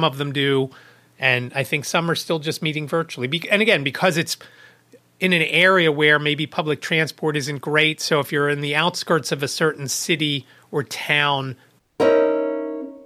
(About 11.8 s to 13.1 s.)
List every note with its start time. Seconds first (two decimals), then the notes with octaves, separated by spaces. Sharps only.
12.00 C#4 D#4 E4 A#4